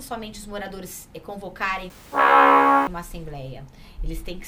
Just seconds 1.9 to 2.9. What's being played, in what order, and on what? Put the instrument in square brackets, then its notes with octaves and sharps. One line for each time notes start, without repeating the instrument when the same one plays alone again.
[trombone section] C#2 [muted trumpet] C#4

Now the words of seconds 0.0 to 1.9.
somente os moradores convocarem